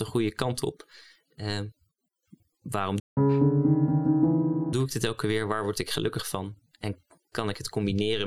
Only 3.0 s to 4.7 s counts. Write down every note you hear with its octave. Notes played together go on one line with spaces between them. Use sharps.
C#3
D3
D#3
D#3
D#3
E3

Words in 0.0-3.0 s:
goede kant op? Uh, waarom